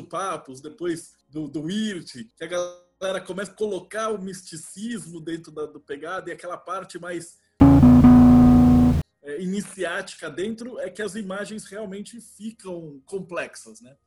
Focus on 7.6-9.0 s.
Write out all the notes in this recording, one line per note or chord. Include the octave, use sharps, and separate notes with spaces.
E2 C#3 C#4
B3
B3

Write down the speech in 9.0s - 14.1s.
é, iniciática dentro é que as imagens realmente ficam complexas, né?